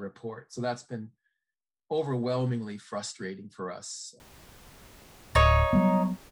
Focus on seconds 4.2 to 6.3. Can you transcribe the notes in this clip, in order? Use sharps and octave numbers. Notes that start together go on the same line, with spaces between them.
D1 D#4 C#5
F#3 G3 B3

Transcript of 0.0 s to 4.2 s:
report. So that's been overwhelmingly frustrating for us,